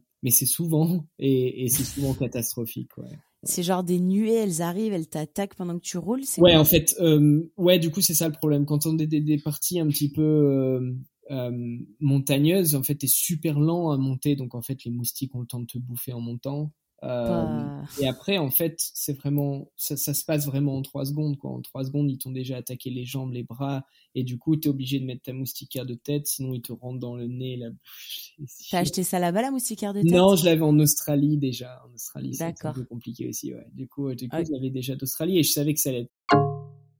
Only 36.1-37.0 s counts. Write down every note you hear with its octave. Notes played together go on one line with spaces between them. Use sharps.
A2 D3 G#4 F5 C6 C#6